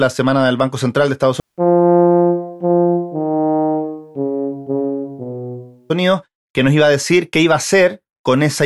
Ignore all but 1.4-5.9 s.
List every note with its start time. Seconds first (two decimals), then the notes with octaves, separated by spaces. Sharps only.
1.59 F3
2.62 F3
3.13 D#3
4.16 C#3
4.68 C#3
5.19 B2